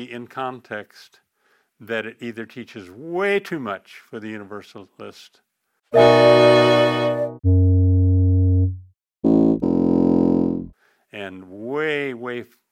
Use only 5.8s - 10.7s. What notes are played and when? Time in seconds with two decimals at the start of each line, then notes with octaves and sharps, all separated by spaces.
5.94 B2 D#4 F#4 A#4 D5 E5 G#5
7.43 F#2
9.24 A1
9.62 F1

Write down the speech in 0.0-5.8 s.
in context that it either teaches way too much for the universalist